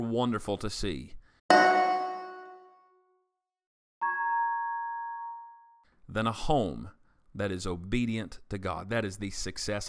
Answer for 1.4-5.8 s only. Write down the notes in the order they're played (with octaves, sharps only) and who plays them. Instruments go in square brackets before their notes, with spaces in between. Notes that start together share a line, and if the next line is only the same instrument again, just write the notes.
[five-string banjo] F#4
[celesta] A#5 C#6 G#6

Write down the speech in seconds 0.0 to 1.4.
wonderful to see